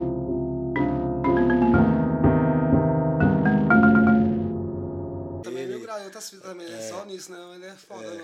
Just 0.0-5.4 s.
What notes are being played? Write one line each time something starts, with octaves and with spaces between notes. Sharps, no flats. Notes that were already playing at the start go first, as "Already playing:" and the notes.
Already playing: C#2 C3 F3 E4
C#2 C3 F3
C#2 C3 F3 D4
C#2 C3 F3 C#4
B3
B3
A#3
E2 C3 D#3 A3
E2 C3 D#3
E2 C3 D#3
E2 C3 D#3 G3
G#3
G1 F#2 C#3 F3 A3
A3
A3
A3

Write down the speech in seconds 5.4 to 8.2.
também é meio grau, outras fitas também, né? Só nisso, né? Ele é foda, né?